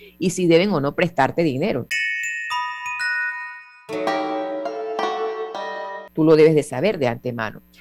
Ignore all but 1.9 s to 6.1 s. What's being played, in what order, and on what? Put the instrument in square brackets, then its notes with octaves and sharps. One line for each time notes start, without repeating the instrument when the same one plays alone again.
[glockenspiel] A6 A#6 C#7 D#7 E7 F#7
E7
B5 D#6
D#7
F#6 A#6
[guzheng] F#3 A3 [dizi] D#4
[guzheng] E4 A#4 [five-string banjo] G4
[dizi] A4 [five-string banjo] F5
[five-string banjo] F#4 G4
[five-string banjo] G3 [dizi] D#5